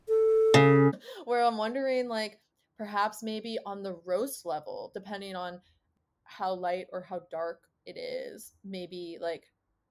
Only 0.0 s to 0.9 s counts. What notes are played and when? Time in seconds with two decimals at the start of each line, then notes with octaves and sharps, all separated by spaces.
0.09 A4
0.54 C#3